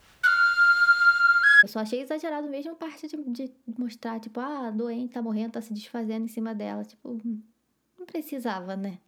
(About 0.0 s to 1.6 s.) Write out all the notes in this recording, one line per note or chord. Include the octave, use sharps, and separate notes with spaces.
F#6
F6
G#6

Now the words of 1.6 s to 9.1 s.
Eu só achei exagerado mesmo a parte de, de mostrar, tipo, ah, doente, tá morrendo, tá se desfazendo em cima dela. Tipo, não precisava, né?